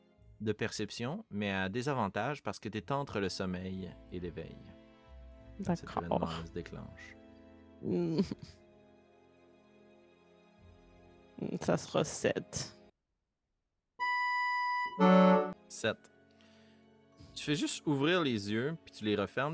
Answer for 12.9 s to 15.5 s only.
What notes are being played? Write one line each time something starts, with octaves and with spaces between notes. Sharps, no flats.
B5
F#3 D4 A4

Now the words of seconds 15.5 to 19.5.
7. Tu fais juste ouvrir les yeux, puis tu les refermes.